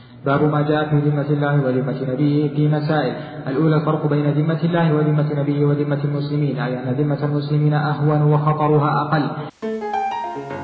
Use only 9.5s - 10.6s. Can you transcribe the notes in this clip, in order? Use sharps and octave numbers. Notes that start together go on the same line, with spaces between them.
A3
G#4
G5
A#5
F4
C#3
G1